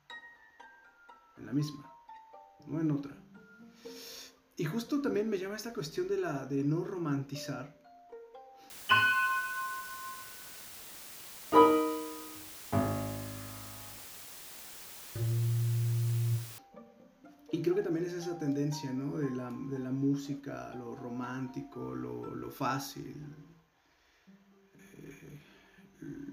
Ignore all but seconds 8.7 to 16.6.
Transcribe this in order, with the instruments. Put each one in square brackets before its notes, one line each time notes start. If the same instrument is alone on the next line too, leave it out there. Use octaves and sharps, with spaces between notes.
[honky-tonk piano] C6 F#6 D#7 E7 F#7
[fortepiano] D#4 A#4 B5 D#6
G#1
[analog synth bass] A#2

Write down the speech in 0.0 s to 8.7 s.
En la misma, no en otra. Y justo también me llama esta cuestión de, la, de no romantizar.